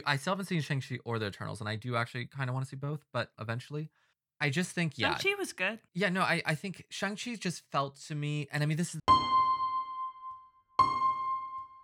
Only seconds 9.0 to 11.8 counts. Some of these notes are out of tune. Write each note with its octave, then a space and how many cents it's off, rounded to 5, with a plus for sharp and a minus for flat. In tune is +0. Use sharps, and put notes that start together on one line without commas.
C6 -10
C6 +15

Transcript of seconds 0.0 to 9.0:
I still haven't seen Shang Chi or the Eternals, and I do actually kind of want to see both, but eventually, I just think yeah, Shang-Chi was good. Yeah, no, I, I think Shang-Chi just felt to me, and I mean this is